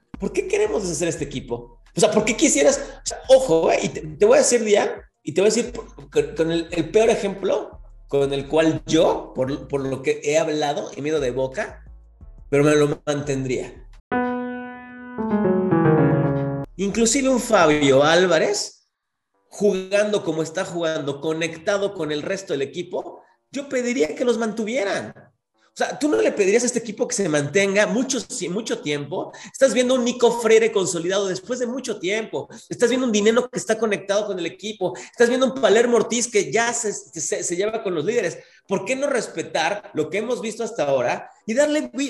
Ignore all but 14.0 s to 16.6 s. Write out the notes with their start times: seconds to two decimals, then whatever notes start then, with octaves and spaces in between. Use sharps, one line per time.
14.12 B3
15.18 A3
15.31 G#3
15.44 F#3
15.71 E3
15.85 D#3
15.97 C#3
16.11 C#3
16.23 C#3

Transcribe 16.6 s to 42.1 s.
Inclusive un Fabio Álvarez jugando como está jugando, conectado con el resto del equipo, yo pediría que los mantuvieran. O sea, tú no le pedirías a este equipo que se mantenga mucho, mucho tiempo. Estás viendo un Nico Freire consolidado después de mucho tiempo. Estás viendo un Dineno que está conectado con el equipo. Estás viendo un Palermo Ortiz que ya se, se lleva con los líderes. ¿Por qué no respetar lo que hemos visto hasta ahora y darle,